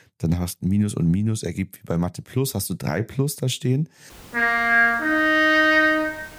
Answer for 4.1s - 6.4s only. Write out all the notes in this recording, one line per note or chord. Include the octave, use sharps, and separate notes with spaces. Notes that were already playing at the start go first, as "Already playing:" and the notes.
A#3
D#4